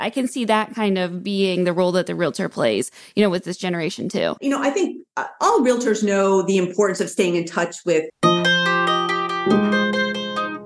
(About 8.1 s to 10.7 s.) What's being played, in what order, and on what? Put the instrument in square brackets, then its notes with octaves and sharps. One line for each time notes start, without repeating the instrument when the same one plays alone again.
[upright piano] F3 [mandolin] D#5
[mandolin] C5
G4
D#5
G4
G4
[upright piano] G3
[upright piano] G#3 [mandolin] D#4
[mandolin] C5
C5
C5
D#4